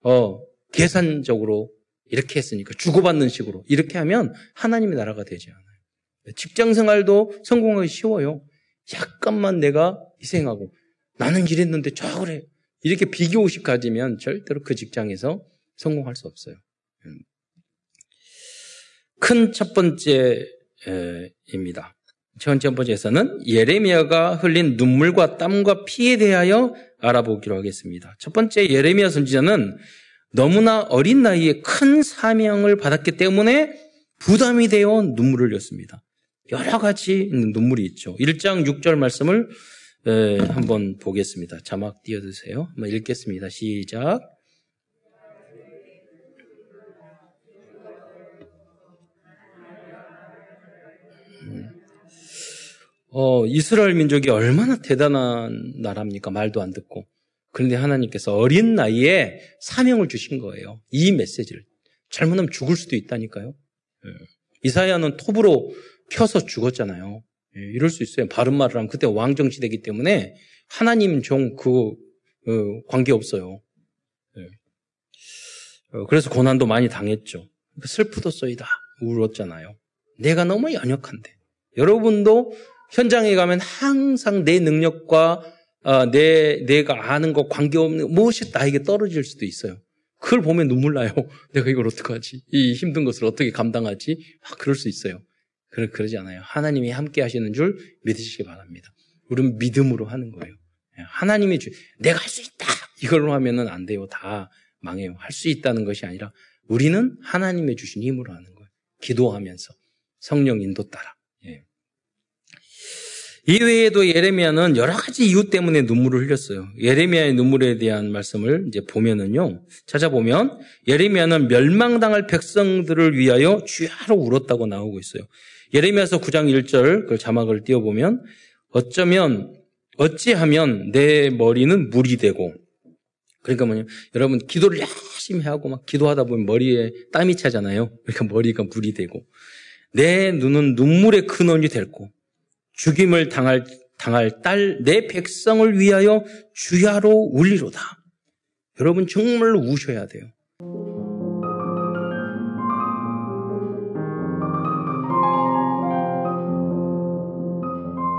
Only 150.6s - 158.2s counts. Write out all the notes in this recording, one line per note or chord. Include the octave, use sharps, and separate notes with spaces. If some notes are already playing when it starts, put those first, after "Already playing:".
Already playing: F3
G#3
G#2
F3
G#2 D#6
D6
F3
D#6
G#2
F6
A#2 G6
A#2
A#2 C6
D6
A#2 D#6
A#2
G3
G#3
G#3
D#3
F2
D#3 D6
D6
F2 D#6
C3 D6
A#5
F3 C6
G#5
C3 A#5
A#5
C3 G#5
F3 F5
G5
C3
F3 D#6
F2
F3
F2
F3
F3
F2 D#6
F2
C6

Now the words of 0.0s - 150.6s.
어 계산적으로 이렇게 했으니까 주고받는 식으로 이렇게 하면 하나님의 나라가 되지 않아요. 직장 생활도 성공하기 쉬워요. 약간만 내가 희생하고 나는 이랬는데 저 그래 이렇게 비교의식 가지면 절대로 그 직장에서 성공할 수 없어요. 음. 큰첫 번째입니다. 첫 번째에서는 예레미야가 흘린 눈물과 땀과 피에 대하여 알아보기로 하겠습니다. 첫 번째 예레미야 선지자는 너무나 어린 나이에 큰 사명을 받았기 때문에 부담이 되어 눈물을 흘렸습니다. 여러 가지 눈물이 있죠. 1장 6절 말씀을 한번 보겠습니다. 자막 띄워주세요. 한번 읽겠습니다. 시작. 어, 이스라엘 민족이 얼마나 대단한 나라입니까? 말도 안 듣고. 그런데 하나님께서 어린 나이에 사명을 주신 거예요. 이 메시지를. 잘못하면 죽을 수도 있다니까요. 예. 이사야는 톱으로 펴서 죽었잖아요. 예, 이럴 수 있어요. 바른 말을 하면 그때 왕정 시대이기 때문에 하나님 종그 어, 관계 없어요. 예. 어, 그래서 고난도 많이 당했죠. 슬프도소이다 울었잖아요. 내가 너무 연약한데. 여러분도 현장에 가면 항상 내 능력과 어, 내 내가 아는 것 관계없는 무엇이 나에게 떨어질 수도 있어요. 그걸 보면 눈물 나요. 내가 이걸 어떡하지? 이 힘든 것을 어떻게 감당하지? 막 그럴 수 있어요. 그러, 그러지 않아요. 하나님이 함께 하시는 줄 믿으시기 바랍니다. 우리는 믿음으로 하는 거예요. 예, 하나님이 주, 내가 할 수 있다! 이걸로 하면은 안 돼요. 다 망해요. 할 수 있다는 것이 아니라 우리는 하나님의 주신 힘으로 하는 거예요. 기도하면서 성령 인도 따라. 이 외에도 예레미야는 여러 가지 이유 때문에 눈물을 흘렸어요. 예레미야의 눈물에 대한 말씀을 이제 보면은요. 찾아보면 예레미야는 멸망당할 백성들을 위하여 주야로 울었다고 나오고 있어요. 예레미야서 9장 1절 그 자막을 띄워 보면 어쩌면 어찌하면 내 머리는 물이 되고 그러니까 뭐냐 여러분 기도를 열심히 하고 막 기도하다 보면 머리에 땀이 차잖아요. 그러니까 머리가 물이 되고 내 눈은 눈물의 근원이 될고 죽임을 당할, 당할 딸, 내 백성을 위하여 주야로 울리로다. 여러분 정말 우셔야 돼요.